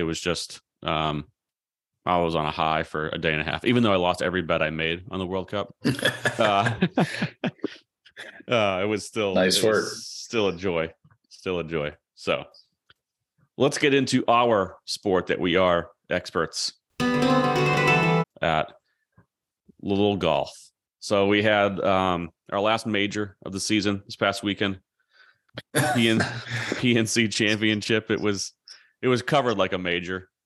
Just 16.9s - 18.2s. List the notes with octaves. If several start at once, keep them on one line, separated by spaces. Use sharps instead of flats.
G3 B3
D3
C4
B3
G3
D3 F#4
C5
G3 B4
E3 A4
E3